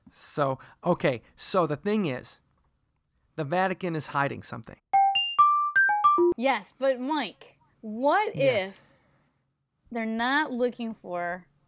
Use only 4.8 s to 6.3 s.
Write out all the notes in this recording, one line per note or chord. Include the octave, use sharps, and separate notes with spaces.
G5
F7
D6
G6
G#5
D6
F4